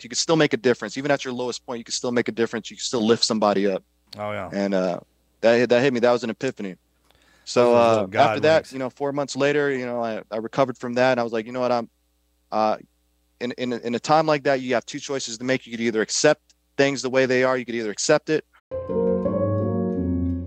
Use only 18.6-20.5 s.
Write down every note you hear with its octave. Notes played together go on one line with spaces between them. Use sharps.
C5
F#3 A#3 A#4
C5
G#2 C#5
F#3 A#3
F2